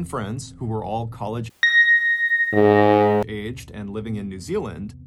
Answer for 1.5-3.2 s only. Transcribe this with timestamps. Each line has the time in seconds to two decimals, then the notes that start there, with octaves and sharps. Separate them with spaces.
1.63 A#6
2.53 G#2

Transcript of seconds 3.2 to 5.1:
aged and living in New Zealand